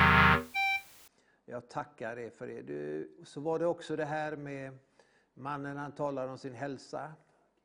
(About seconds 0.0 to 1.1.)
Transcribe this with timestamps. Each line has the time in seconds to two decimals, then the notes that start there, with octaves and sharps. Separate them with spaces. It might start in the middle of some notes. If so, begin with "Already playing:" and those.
Already playing: E2 C3 D#3 F#3
0.55 G5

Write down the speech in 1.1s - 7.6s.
Jag tackar dig för det. Du, så var det också det här med mannen han talar om sin hälsa.